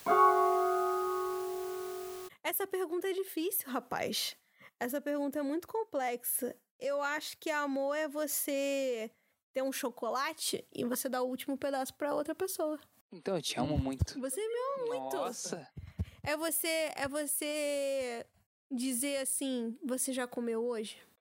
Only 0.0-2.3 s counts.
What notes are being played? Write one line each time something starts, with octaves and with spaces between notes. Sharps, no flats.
F#4 G#4 F5 C#6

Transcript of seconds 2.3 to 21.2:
Essa pergunta é difícil, rapaz. Essa pergunta é muito complexa. Eu acho que amor é você ter um chocolate e você dar o último pedaço para outra pessoa. Então eu te amo muito. Você me ama muito. Nossa. É você, é você dizer assim, você já comeu hoje?